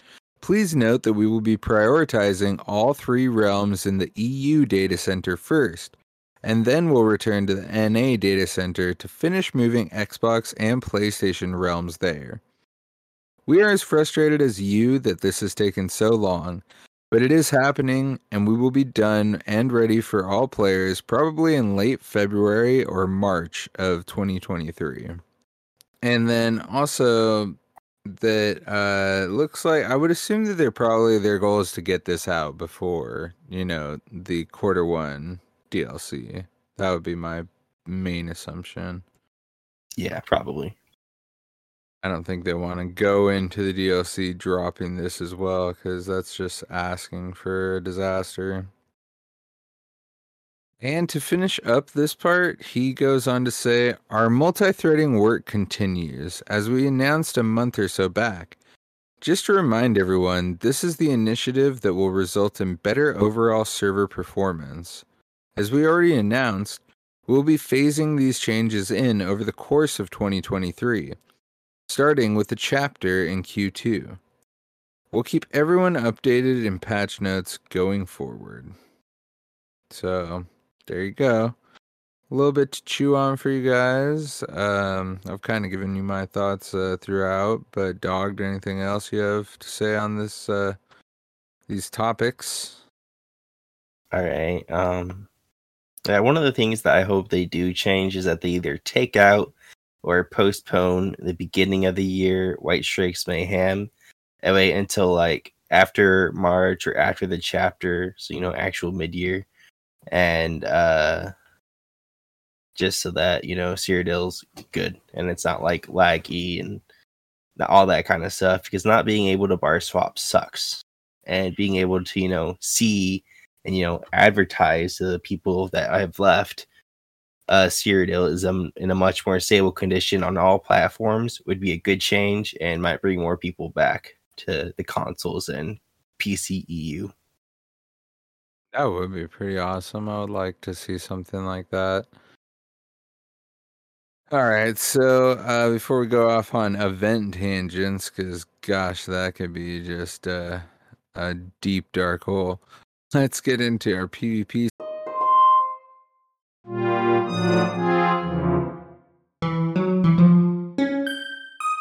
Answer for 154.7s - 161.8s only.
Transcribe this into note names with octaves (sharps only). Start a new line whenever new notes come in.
D#5
C5
C6
A#2 G3 F4
A2 F3 F#3 D4 D#6
F3 C4 F4 G#4
E2 C#3 E3 F3
E3
F#3
E3
F3
C#4
G6
D#6